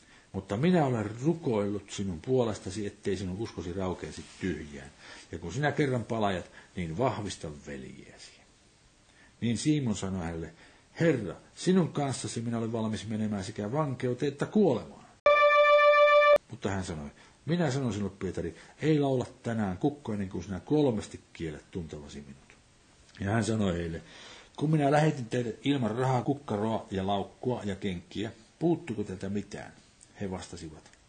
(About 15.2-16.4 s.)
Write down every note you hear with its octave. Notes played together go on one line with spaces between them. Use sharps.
D5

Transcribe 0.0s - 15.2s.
Mutta minä olen rukoillut sinun puolestasi, ettei sinun uskosi raukeasi tyhjään. Ja kun sinä kerran palajat, niin vahvista veljiäsi. Niin Simon sanoi hänelle, Herra, sinun kanssasi minä olen valmis menemään sekä vankeuteen että kuolemaan.